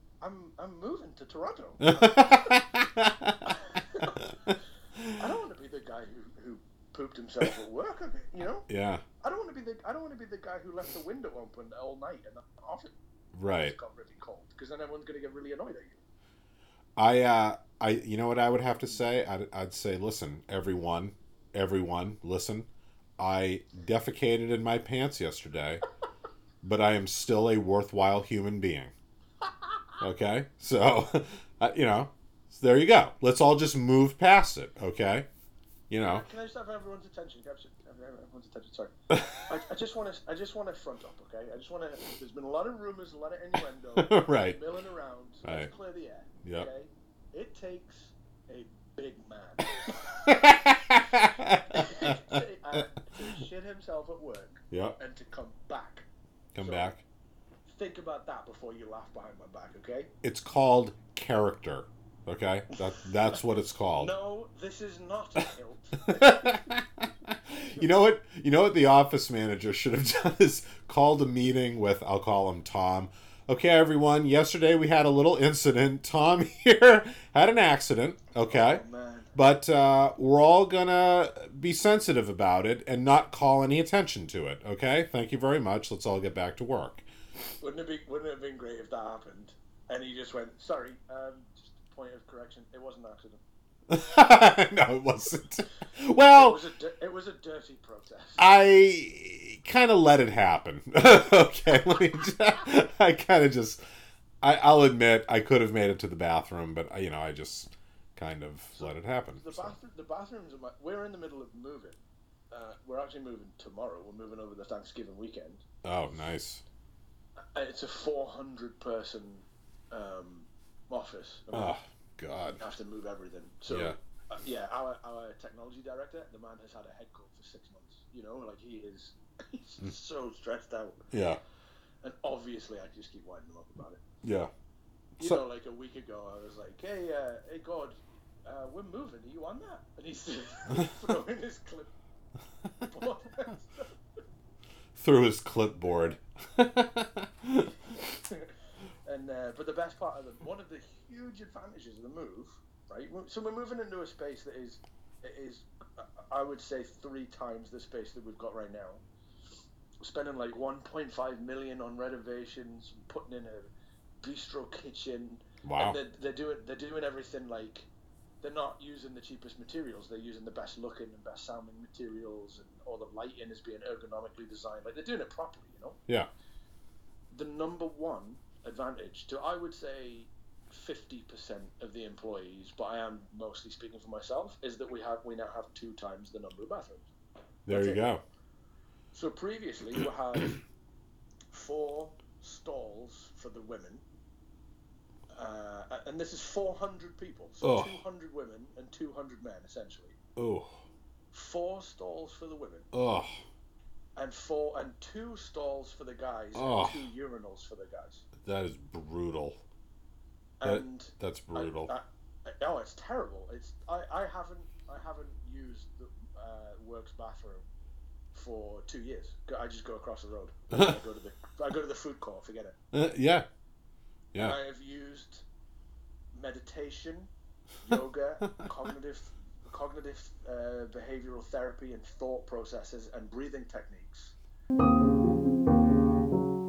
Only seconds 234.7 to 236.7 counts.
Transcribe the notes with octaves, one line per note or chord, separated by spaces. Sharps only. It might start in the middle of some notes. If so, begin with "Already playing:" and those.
Already playing: C4
D#2 D#6
C#3
F3
C4
D#2
C#3
C#3
F#3